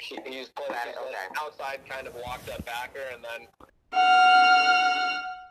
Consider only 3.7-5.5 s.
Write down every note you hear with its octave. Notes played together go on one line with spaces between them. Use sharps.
F#5 F6